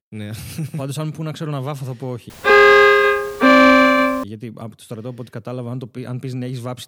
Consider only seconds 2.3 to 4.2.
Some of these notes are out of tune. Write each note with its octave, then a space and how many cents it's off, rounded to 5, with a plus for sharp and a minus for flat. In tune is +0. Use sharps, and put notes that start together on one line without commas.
G#4 -20 C5 +35
C4 +5 D5 -15